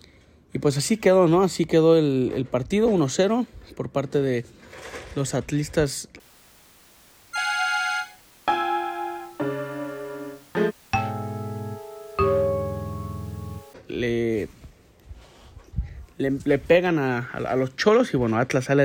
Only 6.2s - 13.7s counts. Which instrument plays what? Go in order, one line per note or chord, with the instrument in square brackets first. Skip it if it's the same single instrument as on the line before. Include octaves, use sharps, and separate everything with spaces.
[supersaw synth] F#5 G#5 C7 [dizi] F6
[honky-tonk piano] F4 G5 G#5 E6
C#3 D4
F3 G#3 A3
[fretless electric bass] G#2 B2 [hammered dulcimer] G#4 A4 E5 [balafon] G5
[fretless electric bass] E2 G#2 D3 [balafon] G4 [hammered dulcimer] C#5